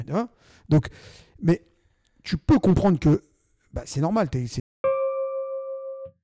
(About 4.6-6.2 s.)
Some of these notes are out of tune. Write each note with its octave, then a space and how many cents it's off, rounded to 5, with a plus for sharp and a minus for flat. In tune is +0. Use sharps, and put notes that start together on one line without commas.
C5 +40 D6 +0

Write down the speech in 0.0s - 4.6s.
Donc, mais tu peux comprendre que bah, c'est normal.